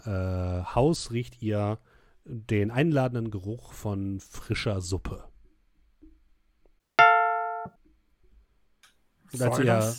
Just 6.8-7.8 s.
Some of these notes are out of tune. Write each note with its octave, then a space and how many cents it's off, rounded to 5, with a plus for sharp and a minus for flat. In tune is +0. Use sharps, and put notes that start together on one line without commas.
A4 +15 F5 +0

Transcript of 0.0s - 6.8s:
äh, Haus riecht ihr den einladenden Geruch von frischer Suppe.